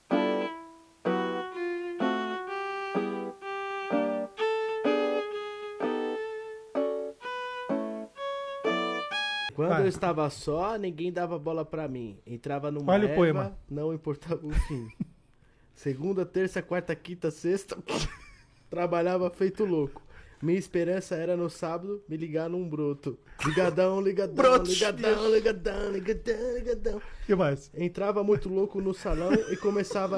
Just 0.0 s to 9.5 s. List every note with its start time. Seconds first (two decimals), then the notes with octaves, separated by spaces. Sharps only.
0.11 G3 B3 D4 E4 F4 A4
1.05 F#3 B3 E4 F#4 G4 B4
1.53 F4
2.00 A3 C4 F4 F#4
2.48 G4
2.95 G3 B3 E4 G#4
3.43 G4
3.90 G3 A#3 D4
4.38 A4
4.84 B3 D4 G4 G#4
5.32 G#4
5.80 B3 D#4 G4 A4
6.75 C#4 F#4 A4 D5
7.22 B4
7.69 A3 C#4 E4
8.17 C#5
8.65 F#3 B3 E4 A4 D5
9.12 G#5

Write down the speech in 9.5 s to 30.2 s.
Quando Vai. eu estava só, ninguém dava bola pra mim. Entrava numa Olha o poema. não importava o fim. Segunda, terça, quarta, quinta, sexta, trabalhava feito louco. Minha esperança era no sábado me ligar num broto. Ligadão, ligadão, Broto, ligadão, ligadão, ligadão, ligadão. O que mais? Entrava muito louco no salão e começava